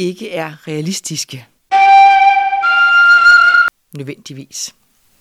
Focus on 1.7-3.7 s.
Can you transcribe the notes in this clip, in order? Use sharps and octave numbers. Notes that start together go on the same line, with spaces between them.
G5
F6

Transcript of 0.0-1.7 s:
ikke er realistiske